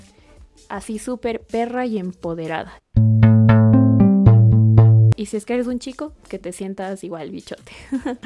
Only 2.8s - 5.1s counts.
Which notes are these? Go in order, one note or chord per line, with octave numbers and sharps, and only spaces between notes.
A2
A2
A2
C4
G3
A2
A2
A2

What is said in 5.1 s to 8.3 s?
Y si es que eres un chico, que te sientas igual bichote.